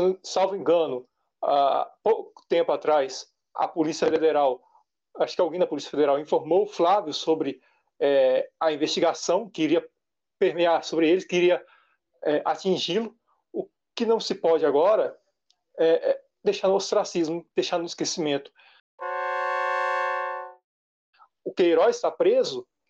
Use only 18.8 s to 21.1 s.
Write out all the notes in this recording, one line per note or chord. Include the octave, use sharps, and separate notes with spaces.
F#4 C5 C#5 A5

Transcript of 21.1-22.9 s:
O Queiroz está preso,